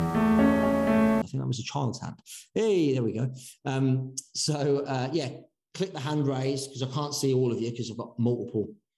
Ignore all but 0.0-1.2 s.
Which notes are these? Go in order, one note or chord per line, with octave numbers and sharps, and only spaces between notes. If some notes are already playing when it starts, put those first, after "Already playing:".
Already playing: E2
A3
C#4
C#4
A3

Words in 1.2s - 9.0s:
I think that was a child's hand. Hey, there we go. Um, so uh, yeah, click the hand raise because I can't see all of you because I've got multiple